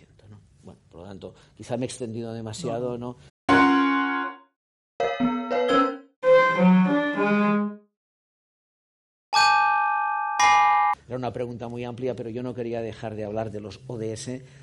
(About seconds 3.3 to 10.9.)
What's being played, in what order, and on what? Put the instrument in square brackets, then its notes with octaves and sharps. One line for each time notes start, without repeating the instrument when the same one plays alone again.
[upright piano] C#4 F4 A#4 F#5 C6
[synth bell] A#4 C#5 F5
B3
B4 C#5 F5
C#4 A#4 C5 E6 G#6 G7
[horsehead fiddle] C5
F#3
D4
G#3
[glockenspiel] G#5 A5 D6 G6 D#7
G#5 B5 D6 A#6 C7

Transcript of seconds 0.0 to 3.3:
¿no? Bueno, por lo tanto, quizá me he extendido demasiado, no.